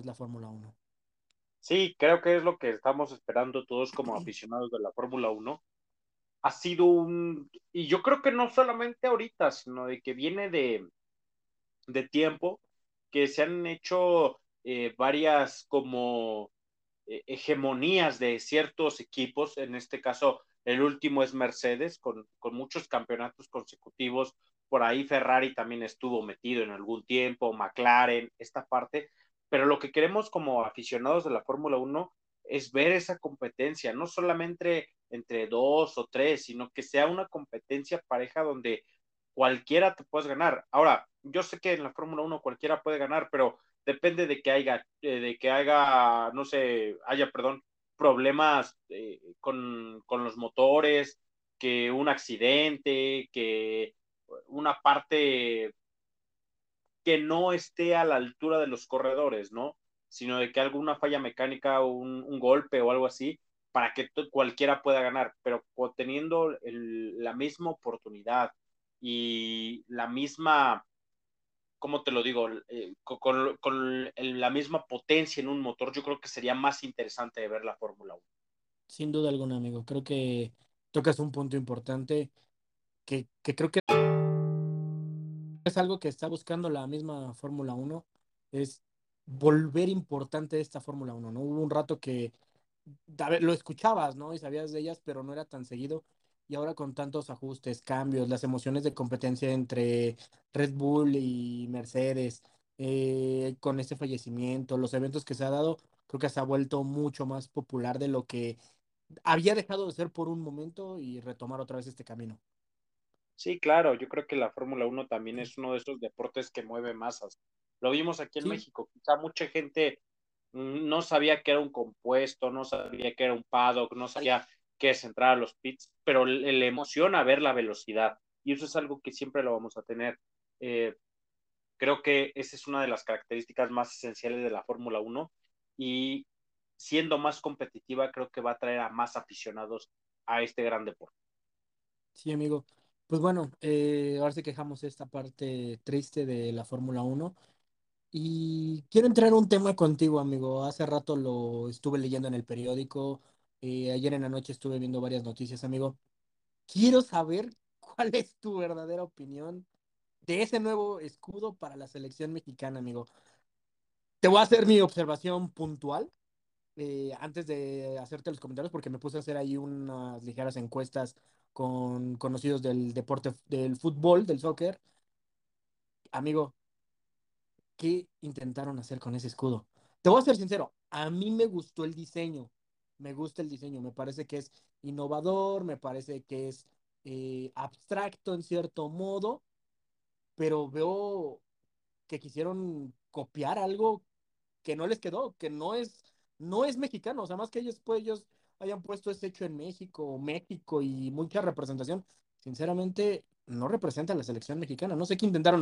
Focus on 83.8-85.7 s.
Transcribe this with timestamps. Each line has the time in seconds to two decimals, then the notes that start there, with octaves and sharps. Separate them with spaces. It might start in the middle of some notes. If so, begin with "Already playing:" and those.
83.89 D#3 G4 A4 D5 G#5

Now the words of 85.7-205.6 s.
es algo que está buscando la misma Fórmula 1, es volver importante esta Fórmula 1, ¿no? Hubo un rato que lo escuchabas, ¿no? Y sabías de ellas, pero no era tan seguido. Y ahora con tantos ajustes, cambios, las emociones de competencia entre Red Bull y Mercedes, eh, con este fallecimiento, los eventos que se ha dado, creo que se ha vuelto mucho más popular de lo que había dejado de ser por un momento y retomar otra vez este camino. Sí, claro, yo creo que la Fórmula 1 también es uno de esos deportes que mueve masas. Lo vimos aquí en México, quizá mucha gente no sabía que era un compuesto, no sabía que era un paddock, no sabía que es entrar a los pits, pero le, emociona ver la velocidad y eso es algo que siempre lo vamos a tener. Eh, creo que esa es una de las características más esenciales de la Fórmula 1 y siendo más competitiva creo que va a traer a más aficionados a este gran deporte. Sí, amigo. Pues bueno, eh, ahora sí que dejamos esta parte triste de la Fórmula 1 y quiero entrar en un tema contigo, amigo. Hace rato lo estuve leyendo en el periódico, eh, ayer en la noche estuve viendo varias noticias, amigo. Quiero saber cuál es tu verdadera opinión de ese nuevo escudo para la selección mexicana, amigo. Te voy a hacer mi observación puntual eh, antes de hacerte los comentarios, porque me puse a hacer ahí unas ligeras encuestas con conocidos del deporte, del fútbol, del soccer. Amigo, ¿qué intentaron hacer con ese escudo? Te voy a ser sincero, a mí me gustó el diseño, me gusta el diseño, me parece que es innovador, me parece que es eh, abstracto en cierto modo, pero veo que quisieron copiar algo que no les quedó, que no es, no es mexicano, o sea, más que ellos, pues ellos hayan puesto ese hecho en México, México y mucha representación, sinceramente no representa a la selección mexicana. No sé qué intentaron